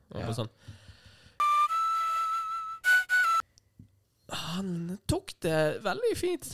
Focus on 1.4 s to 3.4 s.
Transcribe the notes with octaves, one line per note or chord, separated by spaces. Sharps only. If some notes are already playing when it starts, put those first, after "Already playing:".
Already playing: D6
E6
F#6
F#6
E6